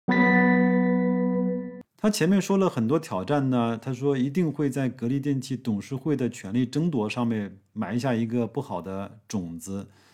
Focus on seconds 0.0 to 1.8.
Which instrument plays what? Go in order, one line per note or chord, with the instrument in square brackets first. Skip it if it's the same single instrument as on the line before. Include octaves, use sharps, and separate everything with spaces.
[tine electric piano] F#3 B3 B4 B5 A6 B6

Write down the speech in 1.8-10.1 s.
他前面说了很多挑战呢，他说一定会在格力电器董事会的权力争夺上面埋下一个不好的种子。